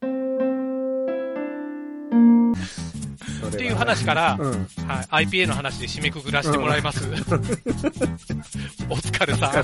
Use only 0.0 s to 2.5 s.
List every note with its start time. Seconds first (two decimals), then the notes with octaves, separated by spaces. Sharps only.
0.02 C4
0.40 C4
1.08 E4
1.36 D4
2.11 A#3